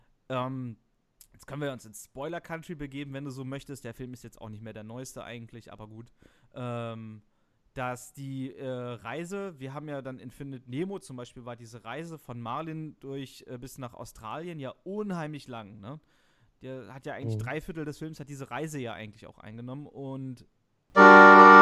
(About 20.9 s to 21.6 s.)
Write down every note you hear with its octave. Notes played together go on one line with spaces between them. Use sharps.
G3 D4 F#4 A#4 D5
A#4 D5